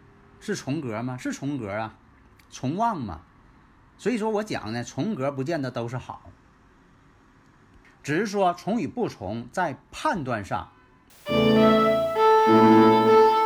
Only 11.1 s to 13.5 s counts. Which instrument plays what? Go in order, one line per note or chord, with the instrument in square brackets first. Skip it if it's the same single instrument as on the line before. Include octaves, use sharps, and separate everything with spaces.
[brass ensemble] E2 C#3 E3 A3 [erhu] D5
[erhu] E5
A4
[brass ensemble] A#2 A3 C#4 E4
[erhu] A4